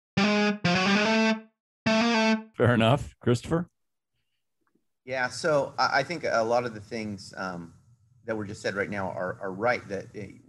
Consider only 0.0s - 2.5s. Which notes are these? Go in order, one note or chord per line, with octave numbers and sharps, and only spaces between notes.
G3
G#3
F3
F#3
G3
G#3
A3
A3
A#3
A3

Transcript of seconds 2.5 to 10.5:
Fair enough, Christopher. Yeah, so I think a lot of the things um, that were just said right now are, are right. That uh,